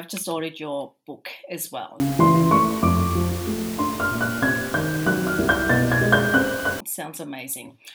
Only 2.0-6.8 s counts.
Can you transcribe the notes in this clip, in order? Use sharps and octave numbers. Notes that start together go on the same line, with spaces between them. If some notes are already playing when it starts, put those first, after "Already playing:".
Already playing: C#3
E3 C6
A3 C#6
F2 D6
F3
A3
D4 C6
F6
A#2
F#6
C3 G#6
D#3 G6
F#3 F#6
F6
C2
G6
B2 A6
G#6
G#3
G6
C4 F#6
F#6